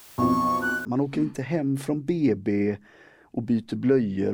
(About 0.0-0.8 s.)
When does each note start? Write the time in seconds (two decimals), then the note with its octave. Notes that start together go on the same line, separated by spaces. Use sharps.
0.18 B1 F2 C#6
0.62 F#6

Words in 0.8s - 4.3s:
Man åker inte hem från BB och byter blöjor.